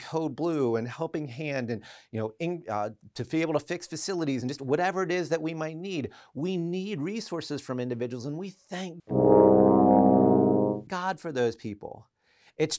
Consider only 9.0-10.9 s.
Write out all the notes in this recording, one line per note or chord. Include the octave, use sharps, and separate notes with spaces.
C2 G#2